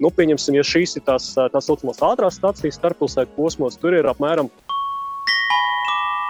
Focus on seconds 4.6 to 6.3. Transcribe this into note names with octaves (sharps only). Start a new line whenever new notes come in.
C#6
A#6 B6 G7
G#5 B5 G7
D6 E7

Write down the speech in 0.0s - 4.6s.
Nu, pieņemsim, ja šīs ir tās tā saucamās ātrās stācijas starppilsētu posmos, tur ir apmēram